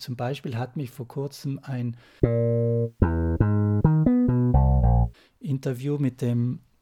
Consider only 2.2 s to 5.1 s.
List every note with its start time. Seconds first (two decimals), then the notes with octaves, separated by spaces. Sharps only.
2.23 A#2
3.02 E2
3.40 G#2
3.84 D#3
4.06 B3
4.28 B2
4.54 C2
4.83 A#1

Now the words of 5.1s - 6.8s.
Interview mit dem